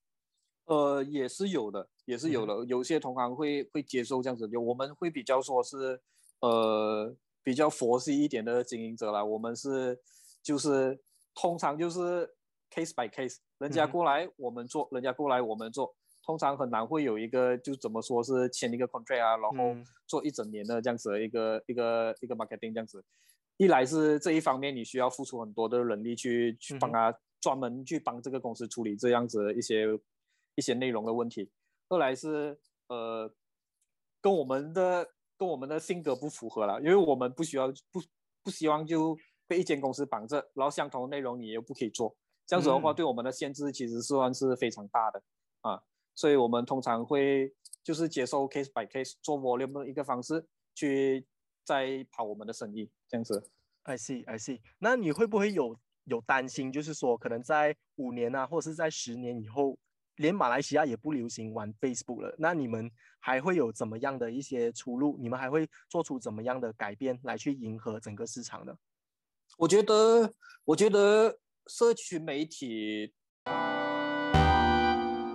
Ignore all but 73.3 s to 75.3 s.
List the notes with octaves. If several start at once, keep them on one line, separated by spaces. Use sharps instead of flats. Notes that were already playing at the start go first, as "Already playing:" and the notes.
C3 E3 D4 B4 F#5
D#2 F3 A#3 B3 G5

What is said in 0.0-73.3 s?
呃，也是有的，也是有的。有些同行会会接受这样子，就我们会比较说是，呃，比较佛系一点的经营者啦。我们是就是通常就是 case by case，人家过来我们做，人家过来我们做，通常很难会有一个就怎么说是签一个 contract 啊，然后 做一整年的这样子的一个一个一个 marketing 这样子。一来是这一方面你需要付出很多的人力去去帮他。专门去帮这个公司处理这样子一些一些内容的问题。后来是呃，跟我们的跟我们的性格不符合了，因为我们不需要不不希望就被一间公司绑着，然后相同的内容你又不可以做，这样子的话对我们的限制其实是算是非常大的啊。所以我们通常会就是接受 case by case 做 volume 的一个方式去 再跑我们的生意，这样子。I see, I see。那你会不会有？有担心，就是说可能在五年啊，或者是在十年以后，连马来西亚也不流行玩 Facebook 了，那你们还会有怎么样的一些出路？你们还会做出怎么样的改变来去迎合整个市场呢？我觉得，我觉得社群媒体